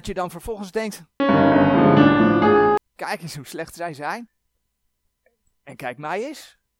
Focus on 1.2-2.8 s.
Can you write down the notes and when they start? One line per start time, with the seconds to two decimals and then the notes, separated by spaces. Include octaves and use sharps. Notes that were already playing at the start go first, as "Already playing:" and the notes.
Already playing: C#4
1.29 G2 D#3
1.51 G1
1.74 G2 D3 F3 G#3
1.97 A1 D4
2.19 A2 F3
2.42 A1 G#4